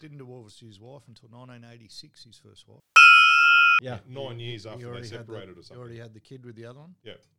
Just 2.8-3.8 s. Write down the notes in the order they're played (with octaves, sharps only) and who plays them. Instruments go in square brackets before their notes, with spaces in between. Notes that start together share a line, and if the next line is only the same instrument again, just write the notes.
[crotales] E6 F6 D#7 E7